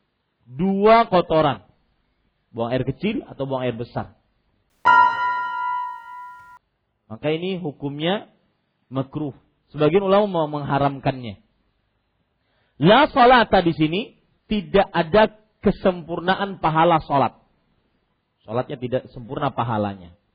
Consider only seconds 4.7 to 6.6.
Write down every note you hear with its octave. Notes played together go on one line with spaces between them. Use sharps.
A#5 B5 F6